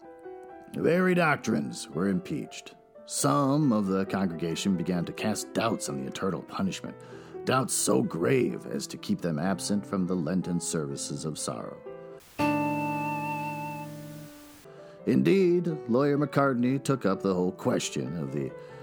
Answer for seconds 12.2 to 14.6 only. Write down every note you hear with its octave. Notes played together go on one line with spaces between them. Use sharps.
A2 D#3 D4 A5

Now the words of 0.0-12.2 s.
The very doctrines were impeached. Some of the congregation began to cast doubts on the eternal punishment doubts so grave as to keep them absent from the Lenten services of sorrow.